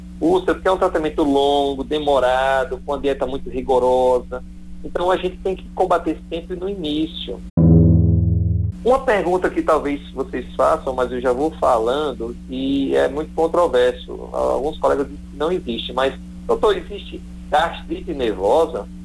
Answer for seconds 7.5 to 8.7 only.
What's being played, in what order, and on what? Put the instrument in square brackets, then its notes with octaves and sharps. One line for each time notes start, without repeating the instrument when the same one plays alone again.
[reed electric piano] E2 G#2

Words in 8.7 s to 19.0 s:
Uma pergunta que talvez vocês façam, mas eu já vou falando, e é muito controverso. Alguns colegas dizem que não existe, mas, doutor, existe gastrite nervosa?